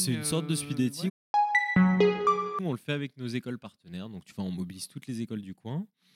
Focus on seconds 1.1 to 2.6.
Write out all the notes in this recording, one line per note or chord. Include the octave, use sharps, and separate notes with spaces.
G#5
B6
F#3
G#4
D6